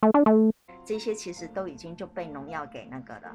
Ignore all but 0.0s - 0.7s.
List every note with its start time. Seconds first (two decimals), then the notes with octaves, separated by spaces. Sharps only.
0.03 A3
0.14 D4
0.26 A3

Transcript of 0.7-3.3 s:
这些其实都已经就被农药给那个了。